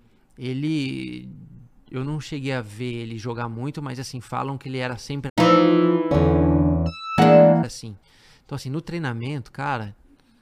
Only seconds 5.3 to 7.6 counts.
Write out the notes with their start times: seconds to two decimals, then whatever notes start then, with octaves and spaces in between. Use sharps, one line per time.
5.38 E3 F3 D#4
6.11 E2 D3 C#4
6.86 E6
7.18 E3 G#3 A#3 D4 F#5